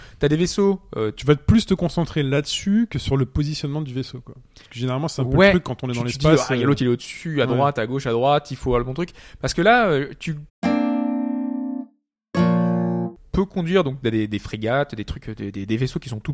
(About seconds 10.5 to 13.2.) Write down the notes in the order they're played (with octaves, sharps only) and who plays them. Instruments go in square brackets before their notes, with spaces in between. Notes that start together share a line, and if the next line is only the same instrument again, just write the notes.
[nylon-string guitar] A#3 C4 D4
A#2 F3 C#5